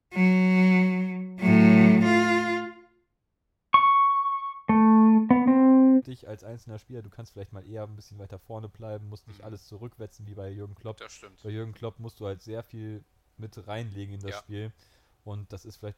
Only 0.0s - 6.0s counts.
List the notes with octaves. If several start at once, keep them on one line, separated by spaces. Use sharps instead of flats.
F#3
A2 F#3
F4
C#6
A3
B3
C4